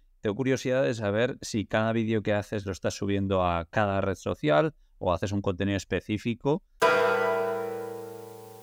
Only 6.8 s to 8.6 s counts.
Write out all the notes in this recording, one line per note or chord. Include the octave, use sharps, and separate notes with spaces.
A2 G3 A#4 B4 E5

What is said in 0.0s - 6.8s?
Tengo curiosidad de saber si cada vídeo que haces lo estás subiendo a cada red social o haces un contenido específico